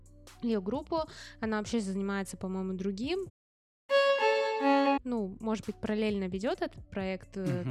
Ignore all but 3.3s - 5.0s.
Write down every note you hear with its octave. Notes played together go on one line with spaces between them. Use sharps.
C#5
A4
C#4